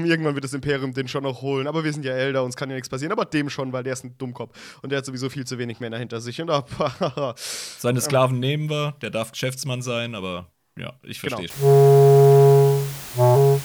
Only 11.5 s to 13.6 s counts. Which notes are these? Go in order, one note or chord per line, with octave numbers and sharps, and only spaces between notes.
C#3
B2
C#3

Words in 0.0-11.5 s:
Irgendwann wird das Imperium den schon noch holen. Aber wir sind ja älter, uns kann ja nichts passieren. Aber dem schon, weil der ist ein Dummkopf. Und der hat sowieso viel zu wenig Männer hinter sich. Und ah, Seine Sklaven nehmen wir. Der darf Geschäftsmann sein, aber ja, ich verstehe genau.